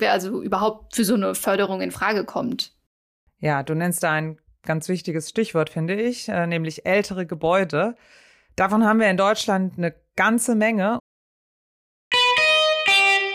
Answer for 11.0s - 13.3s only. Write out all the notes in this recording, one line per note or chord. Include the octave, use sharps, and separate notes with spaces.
B4
D#5
G4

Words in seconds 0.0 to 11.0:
Wer also überhaupt für so eine Förderung in Frage kommt. Ja, du nennst da ein ganz wichtiges Stichwort, finde ich, äh, nämlich ältere Gebäude. Davon haben wir in Deutschland eine ganze Menge.